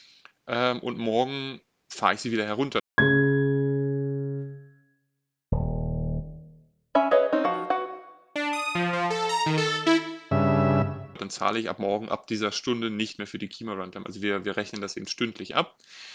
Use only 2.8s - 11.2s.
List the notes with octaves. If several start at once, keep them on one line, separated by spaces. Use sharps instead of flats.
C#3 G#6
D#1
C#4 E5 G#5 B5
G#4 B4 C#5 D#5 E5
C4 C#4 D#4
F3 F#4 F5
F#4 B4 F#5
D4
D#6
F3
F3
A4
A#5
D#3
A4
E4
G2 C#3 E5